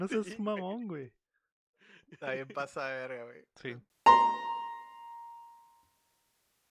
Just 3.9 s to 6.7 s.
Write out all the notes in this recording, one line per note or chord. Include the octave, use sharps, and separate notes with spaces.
A#5 C6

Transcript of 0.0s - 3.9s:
No seas Sí. mamón, güey. También pasa de verga, güey. Sí.